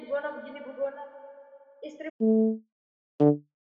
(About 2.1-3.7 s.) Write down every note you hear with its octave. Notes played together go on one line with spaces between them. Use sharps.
A3
D3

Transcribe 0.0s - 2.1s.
begono begini begono, istri